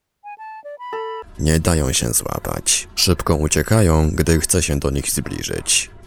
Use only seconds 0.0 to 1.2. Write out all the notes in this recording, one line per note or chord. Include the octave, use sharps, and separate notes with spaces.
G#5
A5
D5
B5
A4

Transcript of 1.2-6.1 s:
Nie dają się złapać. Szybko uciekają, gdy chce się do nich zbliżyć.